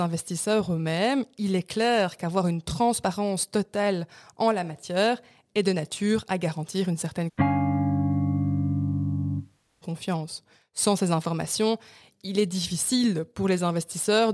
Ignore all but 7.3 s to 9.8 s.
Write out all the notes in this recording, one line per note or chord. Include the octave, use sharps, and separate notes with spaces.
G2 D3 C#4 F5 G#5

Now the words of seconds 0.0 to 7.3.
investisseurs eux-mêmes, il est clair qu'avoir une transparence totale en la matière est de nature à garantir une certaine